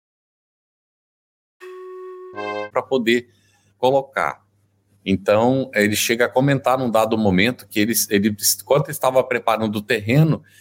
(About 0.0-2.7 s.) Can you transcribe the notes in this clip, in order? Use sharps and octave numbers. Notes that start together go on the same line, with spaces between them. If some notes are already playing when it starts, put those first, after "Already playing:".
F#4
G#2 C5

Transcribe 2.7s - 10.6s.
para poder colocar. Então, ele chega a comentar num dado momento que ele, ele quando estava preparando o terreno,